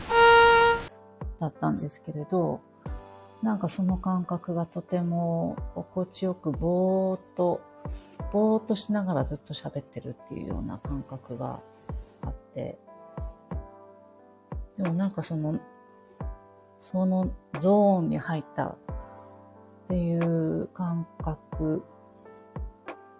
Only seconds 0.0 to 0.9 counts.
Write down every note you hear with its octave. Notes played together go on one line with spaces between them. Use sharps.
A#4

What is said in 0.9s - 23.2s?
だったんですけれど、なんかその感覚がとても心地よくぼーっと、ぼーっとしながらずっと喋ってるっていうような感覚があって、でもなんかその、そのゾーンに入ったっていう感覚、